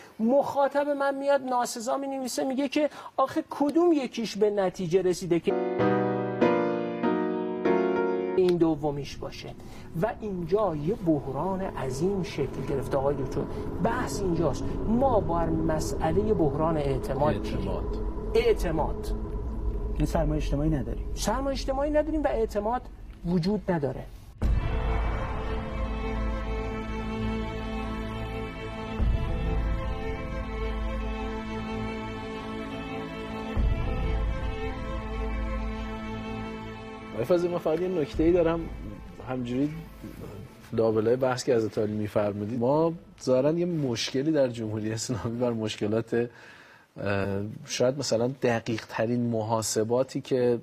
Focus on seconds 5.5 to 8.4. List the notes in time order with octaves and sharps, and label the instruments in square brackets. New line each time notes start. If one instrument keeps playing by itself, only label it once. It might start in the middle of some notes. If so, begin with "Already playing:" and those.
Already playing: [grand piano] F#3 B3 D4 F4
B2 G3 B3 D#4
F3 A#3 D4 F4 B4
F#3 A#3 D#4
F#3 A3 C#4 F4 A#4
A#4